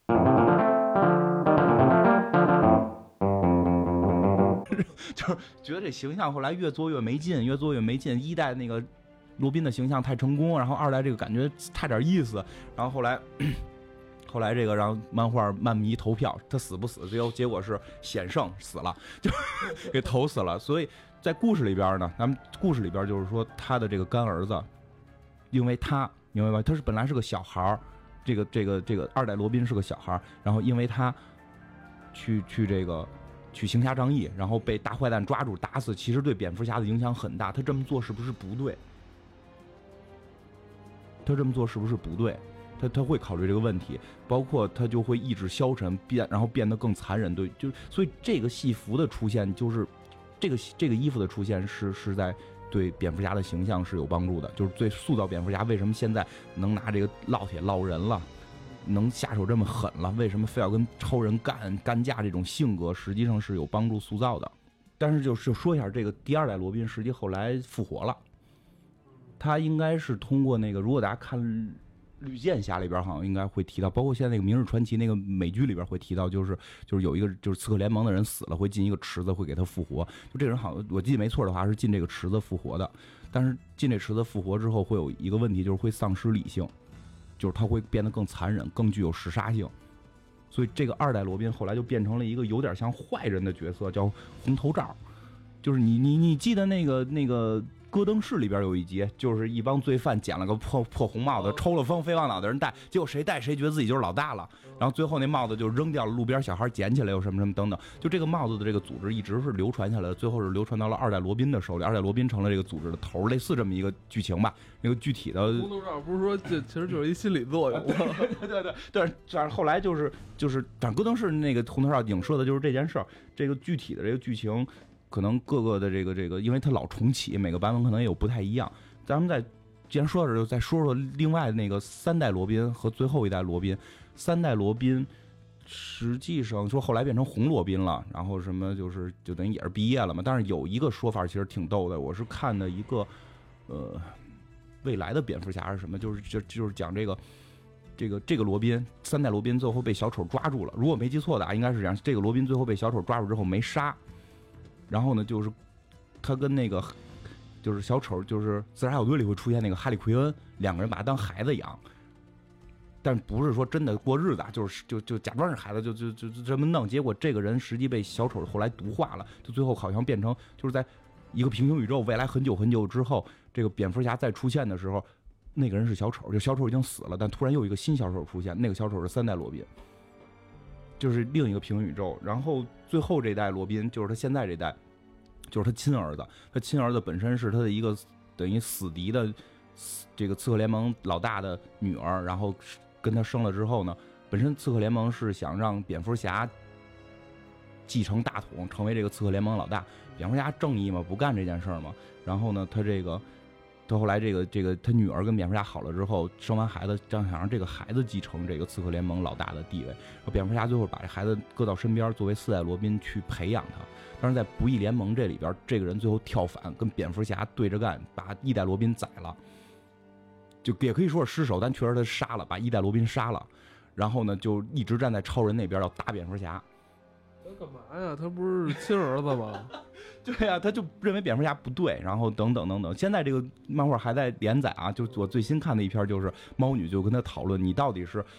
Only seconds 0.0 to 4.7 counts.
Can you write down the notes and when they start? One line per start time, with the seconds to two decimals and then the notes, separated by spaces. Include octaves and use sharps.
0.09 A#2
0.15 F2 A2
0.26 A2 C3
0.37 A#2 D3
0.47 D3 F3
0.58 A3 C4
0.95 G3
1.02 D3 F3
1.46 D#3 G3
1.57 D3 F3
1.68 A#2 D3
1.79 A2 C3
1.90 F3 A3
2.04 G3 A#3
2.34 D3 F3
2.48 D3 F3
2.63 F2 A2
3.21 G2
3.43 F2
3.66 F2
3.86 F2
4.03 G2
4.09 F2
4.23 G2
4.38 G2 A#2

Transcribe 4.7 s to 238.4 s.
就是觉得这形象后来越做越没劲，越做越没劲。一代那个罗宾的形象太成功，然后二代这个感觉差点意思，然后后来。后来这个让漫画漫迷投票，他死不死？最后结果是险胜死了，就给投死了。所以在故事里边呢，咱们故事里边就是说他的这个干儿子，因为他明白吧？他是本来是个小孩儿，这个这个这个二代罗宾是个小孩儿，然后因为他去去这个去行侠仗义，然后被大坏蛋抓住打死，其实对蝙蝠侠的影响很大。他这么做是不是不对？他这么做是不是不对？他他会考虑这个问题，包括他就会意志消沉变，然后变得更残忍。对，就所以这个戏服的出现，就是这个这个衣服的出现是是在对蝙蝠侠的形象是有帮助的，就是最塑造蝙蝠侠为什么现在能拿这个烙铁烙人了，能下手这么狠了，为什么非要跟超人干干架这种性格，实际上是有帮助塑造的。但是就是说一下，这个第二代罗宾实际后来复活了，他应该是通过那个，如果大家看。绿箭侠里边好像应该会提到，包括现在那个《明日传奇》那个美剧里边会提到，就是就是有一个就是刺客联盟的人死了，会进一个池子，会给他复活。就这人好像我记得没错的话，是进这个池子复活的。但是进这池子复活之后，会有一个问题，就是会丧失理性，就是他会变得更残忍，更具有嗜杀性。所以这个二代罗宾后来就变成了一个有点像坏人的角色，叫红头罩。就是你你你记得那个那个。戈登市里边有一集，就是一帮罪犯捡了个破破红帽子，抽了风飞往脑袋人戴，结果谁戴谁觉得自己就是老大了，然后最后那帽子就扔掉了，路边小孩捡起来又什么什么等等，就这个帽子的这个组织一直是流传下来的，最后是流传到了二代罗宾的手里，二代罗宾成了这个组织的头，类似这么一个剧情吧。那个具体的红头罩不是说这其实就是一心理作用，对对对，但是但是后来就是就是，但戈登市那个红头罩影射的就是这件事儿，这个具体的这个剧情。可能各个的这个这个，因为它老重启，每个版本可能也有不太一样。咱们再既然说到这，就再说说另外那个三代罗宾和最后一代罗宾。三代罗宾实际上说后来变成红罗宾了，然后什么就是就等于也是毕业了嘛。但是有一个说法其实挺逗的，我是看的一个呃未来的蝙蝠侠是什么，就是就就是讲这个这个这个罗宾三代罗宾最后被小丑抓住了。如果没记错的啊，应该是这样。这个罗宾最后被小丑抓住之后没杀。然后呢，就是他跟那个就是小丑，就是自杀小队里会出现那个哈利奎恩，两个人把他当孩子养，但不是说真的过日子啊，就是就就假装是孩子，就就就就这么弄。结果这个人实际被小丑后来毒化了，就最后好像变成就是在一个平行宇宙，未来很久很久之后，这个蝙蝠侠再出现的时候，那个人是小丑，就小丑已经死了，但突然又一个新小丑出现，那个小丑是三代罗宾。就是另一个平行宇宙，然后最后这代罗宾就是他现在这代，就是他亲儿子。他亲儿子本身是他的一个等于死敌的这个刺客联盟老大的女儿，然后跟他生了之后呢，本身刺客联盟是想让蝙蝠侠继承大统，成为这个刺客联盟老大。蝙蝠侠正义嘛，不干这件事儿嘛。然后呢，他这个。到后来，这个这个他女儿跟蝙蝠侠好了之后，生完孩子，张想让这个孩子继承这个刺客联盟老大的地位。蝙蝠侠最后把这孩子搁到身边，作为四代罗宾去培养他。但是在不义联盟这里边，这个人最后跳反，跟蝙蝠侠对着干，把一代罗宾宰了。就也可以说是失手，但确实他杀了，把一代罗宾杀了。然后呢，就一直站在超人那边要打蝙蝠侠。他干嘛呀？他不是亲儿子吗？对呀，他就认为蝙蝠侠不对，然后等等等等。现在这个漫画还在连载啊，就我最新看的一篇就是猫女就跟他讨论，你到底是